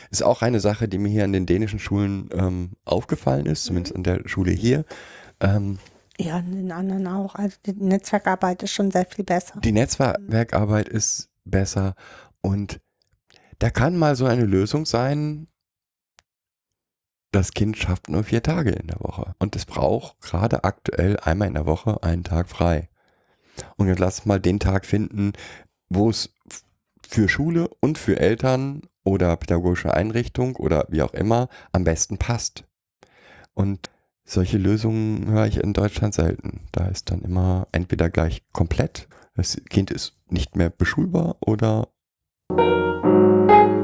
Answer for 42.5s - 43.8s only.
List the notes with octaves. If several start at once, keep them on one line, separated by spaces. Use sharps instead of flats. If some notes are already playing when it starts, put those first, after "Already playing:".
Already playing: F2 D#3 F#3
A#4
G#2 F#3
G#4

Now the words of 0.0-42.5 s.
Ist auch eine Sache, die mir hier an den dänischen Schulen ähm, aufgefallen ist, zumindest an der Schule hier. Ähm, ja, an den anderen auch. Also die Netzwerkarbeit ist schon sehr viel besser. Die Netzwerkarbeit ist besser und da kann mal so eine Lösung sein, das Kind schafft nur vier Tage in der Woche und es braucht gerade aktuell einmal in der Woche einen Tag frei. Und jetzt lass mal den Tag finden, wo es für Schule und für Eltern oder pädagogische Einrichtung oder wie auch immer am besten passt. Und solche Lösungen höre ich in Deutschland selten. Da ist dann immer entweder gleich komplett, das Kind ist nicht mehr beschulbar oder